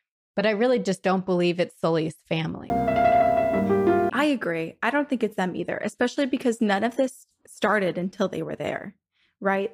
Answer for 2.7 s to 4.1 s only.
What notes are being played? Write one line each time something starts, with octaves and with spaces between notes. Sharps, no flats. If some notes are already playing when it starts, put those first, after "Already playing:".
Already playing: C#2 C3 G3 A#3 F5
E5
F5
E5
F5
E5
E5
G#2 G3 A#3 E5
G4
F4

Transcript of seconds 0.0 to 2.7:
But I really just don't believe it's Sully's family.